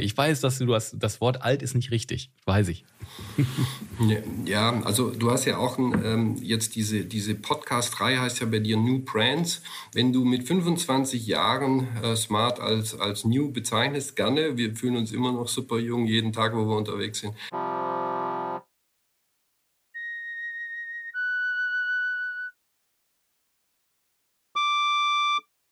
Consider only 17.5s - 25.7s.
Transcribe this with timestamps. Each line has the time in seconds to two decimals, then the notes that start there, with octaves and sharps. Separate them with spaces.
17.52 C3 F3 G3
19.94 A#6
21.14 F#6
24.56 D6